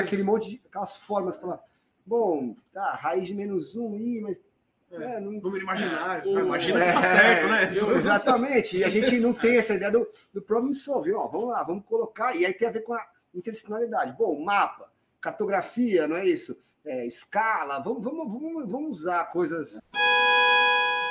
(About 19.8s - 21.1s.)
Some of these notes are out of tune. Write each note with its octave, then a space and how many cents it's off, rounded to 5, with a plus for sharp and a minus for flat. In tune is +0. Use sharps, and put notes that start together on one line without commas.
B4 +0 G#5 +0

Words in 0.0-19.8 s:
aquele monte de aquelas formas, fala, bom, tá, raiz de menos um, ih, mas é, é, não... Número imaginário. É, imagina que tá certo, né? Exatamente. E a gente não tem essa ideia do, do problem solve. Ó, vamos lá, vamos colocar. E aí tem a ver com a interdisciplinaridade. Bom, mapa, cartografia, não é isso? É, escala, vamos, vamos, vamos, vamos usar coisas.